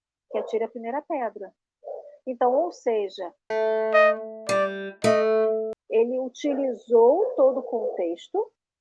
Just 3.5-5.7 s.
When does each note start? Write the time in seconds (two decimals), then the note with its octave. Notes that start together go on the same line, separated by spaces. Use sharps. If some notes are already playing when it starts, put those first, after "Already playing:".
Already playing: A3
3.94 D#5
4.49 G3 D5
5.04 A3 D#5